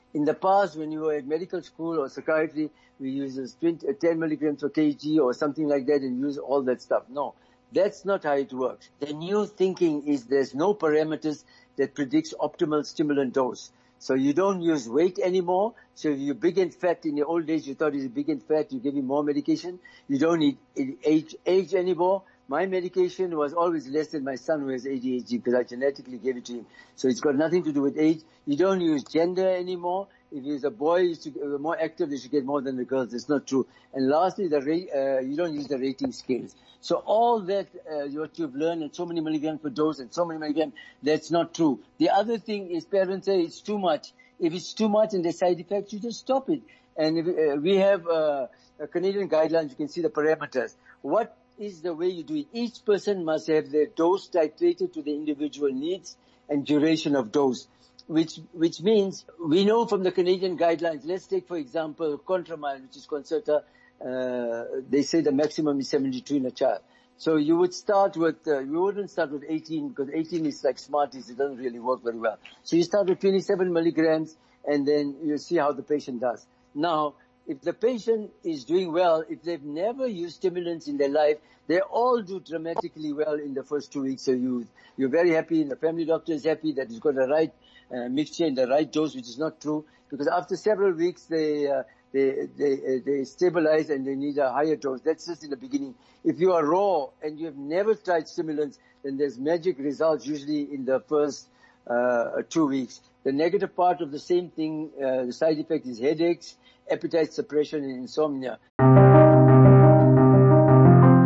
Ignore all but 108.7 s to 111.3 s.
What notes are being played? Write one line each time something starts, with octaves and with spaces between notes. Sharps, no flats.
C3
G3
D#4
C3
C3
G3
D#4
C3
C3
G3
D#4
C3
F3
C4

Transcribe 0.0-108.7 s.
in the past, when you were at medical school or psychiatry, we use 20, uh, 10 milligrams per kg or something like that and use all that stuff. No, that's not how it works. The new thinking is there's no parameters that predicts optimal stimulant dose. So you don't use weight anymore. So if you're big and fat in the old days, you thought he's big and fat, you give him more medication. You don't need age, age anymore. My medication was always less than my son who has ADHD because I genetically gave it to him. So it's got nothing to do with age. You don't use gender anymore. If he's a boy, he's uh, more active, they should get more than the girls. It's not true. And lastly, the rate, uh, you don't use the rating scales. So all that, uh, what you've learned and so many milligrams per dose and so many milligrams, that's not true. The other thing is parents say it's too much. If it's too much and there's side effects, you just stop it. And if, uh, we have uh, Canadian guidelines, you can see the parameters. What is the way you do it. Each person must have their dose titrated to the individual needs and duration of dose. Which, which means we know from the Canadian guidelines, let's take for example Contramet, which is Concerta, uh, they say the maximum is 72 in a child. So you would start with, uh, you wouldn't start with 18 because 18 is like Smarties, it doesn't really work very well. So you start with 27 milligrams and then you see how the patient does. Now, if the patient is doing well, if they've never used stimulants in their life, they all do dramatically well in the first two weeks of youth. You're very happy the family doctor is happy that he's got the right uh, mixture and the right dose, which is not true because after several weeks they, uh, they, they, uh, they stabilize and they need a higher dose. That's just in the beginning. If you are raw and you have never tried stimulants, then there's magic results usually in the first uh, two weeks. The negative part of the same thing, uh, the side effect is headaches, appetite suppression and insomnia.